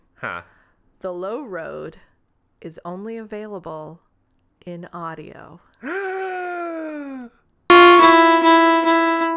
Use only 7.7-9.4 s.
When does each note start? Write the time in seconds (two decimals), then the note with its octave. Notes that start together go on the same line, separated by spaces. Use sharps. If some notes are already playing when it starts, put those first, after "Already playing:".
Already playing: F4 C#6
8.00 E4
8.43 E4
8.85 E4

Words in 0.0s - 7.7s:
Huh. The Low Road is only available in audio. oh